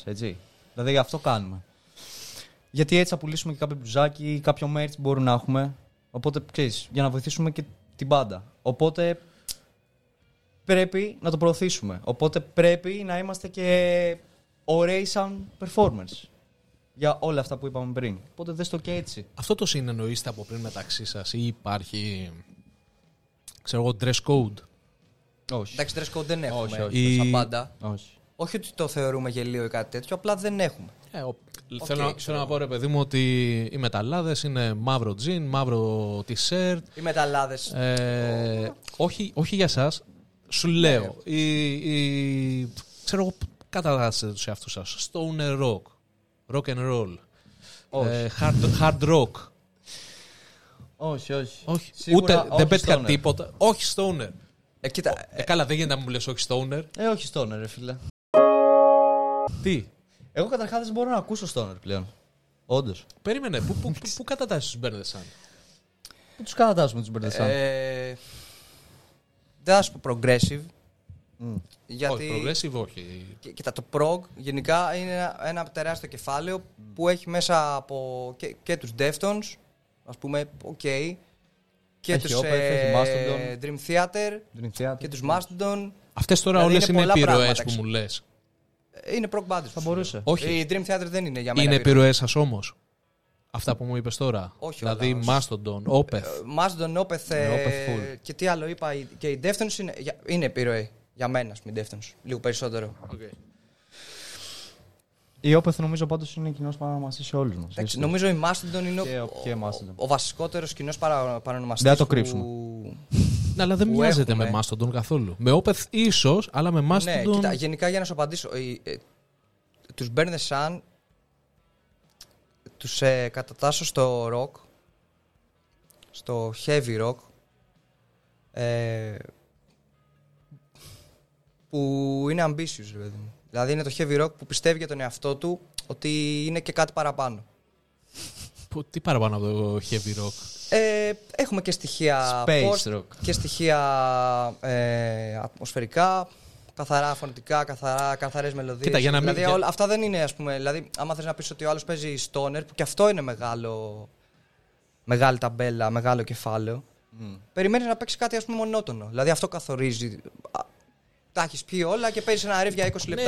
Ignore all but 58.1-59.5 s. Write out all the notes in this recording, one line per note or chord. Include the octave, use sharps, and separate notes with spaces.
C#4 G#4 D#5